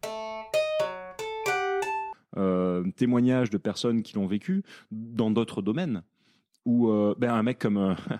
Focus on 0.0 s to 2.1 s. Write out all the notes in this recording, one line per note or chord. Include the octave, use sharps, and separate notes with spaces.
A3
D#5
F#3
A4
G4 F#5
A5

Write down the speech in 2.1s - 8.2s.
euh, témoignages de personnes qui l'ont vécu dans d'autres domaines où euh, ben, un mec comme,